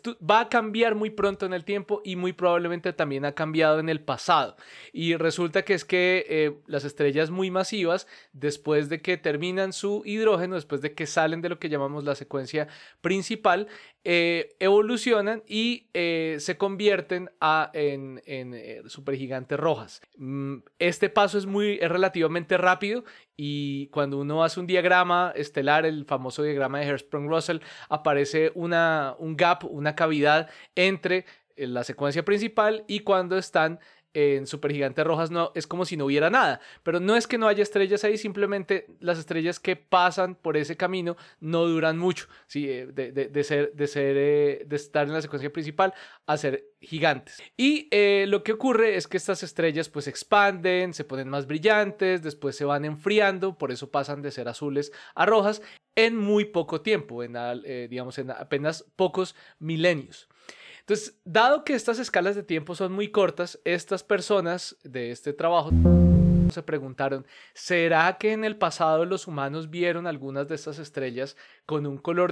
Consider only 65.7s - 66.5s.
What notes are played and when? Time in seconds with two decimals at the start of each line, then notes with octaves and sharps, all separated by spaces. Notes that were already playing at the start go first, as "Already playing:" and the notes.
Already playing: E2
65.85 F3
66.12 G1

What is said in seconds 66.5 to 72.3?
se preguntaron, ¿será que en el pasado los humanos vieron algunas de estas estrellas con un color